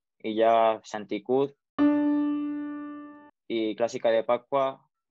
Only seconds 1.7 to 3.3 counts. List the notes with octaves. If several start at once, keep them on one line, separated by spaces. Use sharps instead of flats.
D4